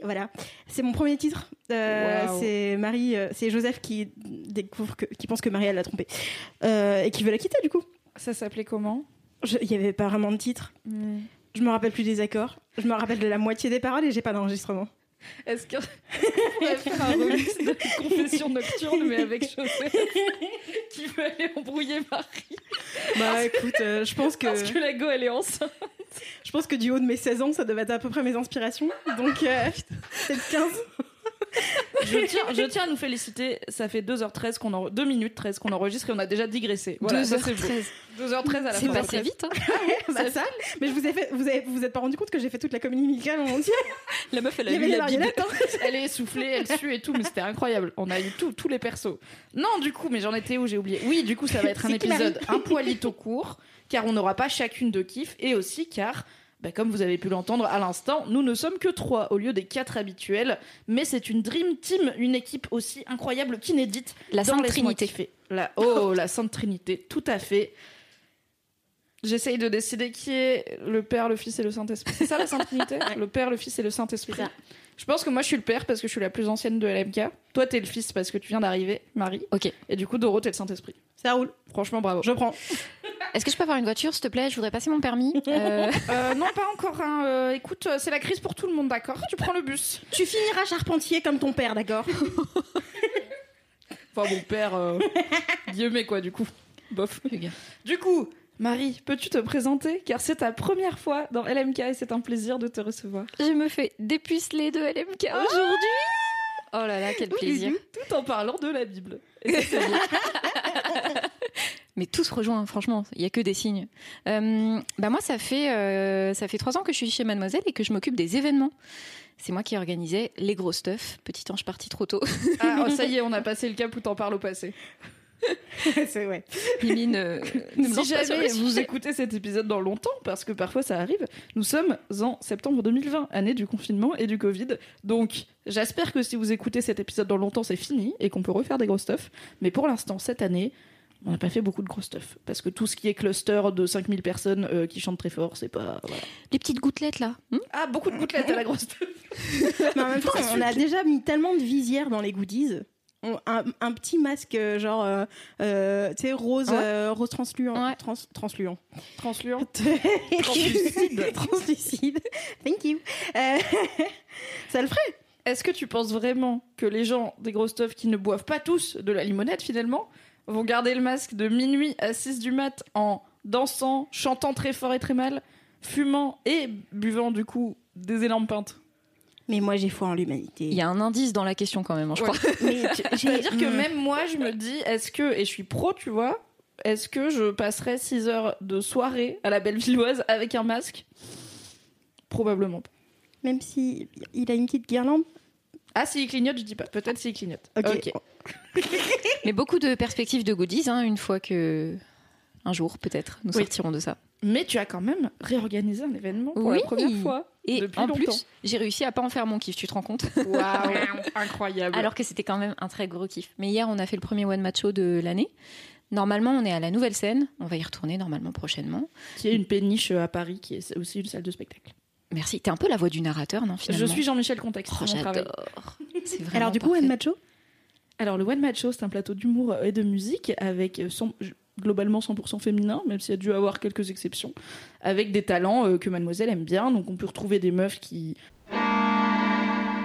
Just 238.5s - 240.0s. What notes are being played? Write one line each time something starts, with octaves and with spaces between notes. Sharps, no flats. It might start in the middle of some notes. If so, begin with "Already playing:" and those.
G#3 A#3 D4 E4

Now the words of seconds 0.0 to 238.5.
Voilà. C'est mon premier titre. Euh. C'est Marie, euh, c'est Joseph qui découvre que, qui pense que Marie, elle l'a trompé. Euh, et qui veut la quitter, du coup. Ça s'appelait comment? Il y avait pas vraiment de titre. Je me rappelle plus des accords. Je me rappelle de la moitié des paroles et j'ai pas d'enregistrement. Est-ce que- qu'on pourrait faire un remix de Confession nocturne mais avec Joseph qui veut aller embrouiller Marie Bah écoute, euh, je pense que parce que la go elle est enceinte. je pense que du haut de mes 16 ans, ça devait être à peu près mes inspirations. Donc euh, peut-être 15. Je tiens, je tiens à nous féliciter. Ça fait 2h13 qu'on en, 2 minutes 13 qu'on enregistre et on a déjà digressé. Voilà, ça, c'est beau. 2h13 à la C'est fin. passé vite. Hein bah ça. Mais je vous ai fait, vous avez, vous vous êtes pas rendu compte que j'ai fait toute la comédie musicale en entier. La meuf, elle a les la marionnettes. hein. Elle est essoufflée, elle sue et tout, mais c'était incroyable. On a eu tout, tous les persos. Non, du coup, mais j'en étais où? J'ai oublié. Oui, du coup, ça va être un C'est épisode un poilito court, car on n'aura pas chacune de kiff, et aussi car, bah, comme vous avez pu l'entendre à l'instant, nous ne sommes que trois au lieu des quatre habituels, mais c'est une dream team, une équipe aussi incroyable qu'inédite. La Sainte Trinité. La, oh, la Sainte Trinité, tout à fait. J'essaye de décider qui est le Père, le Fils et le Saint-Esprit. C'est ça la Sainte Trinité Le Père, le Fils et le Saint-Esprit. Je pense que moi je suis le Père parce que je suis la plus ancienne de LMK. Toi t'es le Fils parce que tu viens d'arriver, Marie. Ok. Et du coup Doro t'es le Saint-Esprit. Ça roule. Franchement bravo. Je prends. Est-ce que je peux avoir une voiture, s'il te plaît? Je voudrais passer mon permis. Euh, Euh, non pas encore. Hein. Euh, écoute, euh, c'est la crise pour tout le monde, d'accord? Tu prends le bus. Tu finiras charpentier comme ton père, d'accord? Enfin mon père, euh, Guillemets quoi du coup. Bof. Du coup, Marie, peux-tu te présenter? Car c'est ta première fois dans LMK et c'est un plaisir de te recevoir. je me fais dépuceler de LMK aujourd'hui? Oh là là, quel plaisir. Tout en parlant de la Bible. Et ça. Mais tout se rejoint, franchement. Il y a que des signes. Euh, bah moi, ça fait euh, ça fait trois ans que je suis chez Mademoiselle et que je m'occupe des événements. C'est moi qui organisais les gros stuff. Petit ange parti trop tôt. ah, oh, ça y est, on a passé le cap où t'en parles au passé. C'est ouais. Mimi ne, ne me si jamais vous écoutez cet épisode dans longtemps, parce que parfois ça arrive, nous sommes en septembre 2020, année du confinement et du Covid. Donc, j'espère que si vous écoutez cet épisode dans longtemps, c'est fini et qu'on peut refaire des gros stuff. Mais pour l'instant, cette année, on n'a pas fait beaucoup de gros stuff. Parce que tout ce qui est cluster de 5000 personnes euh, qui chantent très fort, c'est pas. voilà. Les petites gouttelettes là. Hmm Ah, beaucoup de gouttelettes à la grosse stuff. Mais en même temps, on a déjà mis tellement de visières dans les goodies un, un petit masque euh, genre euh, euh, tu sais rose Ouais. euh, rose transluant Ouais. trans, transluant. Transluant. translucide. Translucide. Thank you. Euh, ça le ferait Est-ce que tu penses vraiment que les gens des gros stuff qui ne boivent pas tous de la limonade finalement vont garder le masque de minuit à 6 du mat en dansant, chantant très fort et très mal, fumant et buvant du coup des énormes pintes? Mais moi j'ai foi en l'humanité Il y a un indice dans la question quand même, hein, je Ouais. crois. C'est-à-dire que Hmm. même moi, je me dis, est-ce que, et je suis pro, tu vois, est-ce que je passerai 6 heures de soirée à la Bellevilloise avec un masque? Probablement pas. même si il a une petite guirlande? Ah, s'il clignote, je dis pas. Peut-être s'il clignote. Ok. Mais beaucoup de perspectives de goodies, hein, une fois que un jour peut-être nous Oui. sortirons de ça. Mais tu as quand même réorganisé un événement pour Oui. la première fois. Et depuis en longtemps. plus, j'ai réussi à pas en faire mon kiff, tu te rends compte Waouh, incroyable. Alors que c'était quand même un très gros kiff. Mais hier, on a fait le premier one match show de l'année. Normalement, on est à la nouvelle scène. On va y retourner normalement prochainement. qui est une péniche à Paris, qui est aussi une salle de spectacle. Merci. T'es un peu la voix du narrateur, non finalement Je suis Jean-Michel Contexte. Oh, j'adore. C'est vraiment alors du coup parfait. One Macho Alors, le One Match Show, c'est un plateau d'humour et de musique avec euh, cent- globalement 100% féminin, même s'il y a dû avoir quelques exceptions, avec des talents euh, que Mademoiselle aime bien. Donc, on peut retrouver des meufs qui